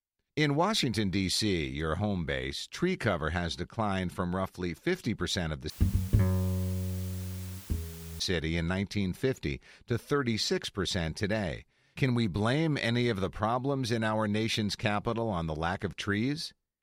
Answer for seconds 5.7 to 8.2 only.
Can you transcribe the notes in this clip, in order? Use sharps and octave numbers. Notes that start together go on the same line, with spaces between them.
F#2
F#2
G#2
F#2
E2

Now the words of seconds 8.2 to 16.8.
city in 1950 to 36% today. Can we blame any of the problems in our nation's capital on the lack of trees?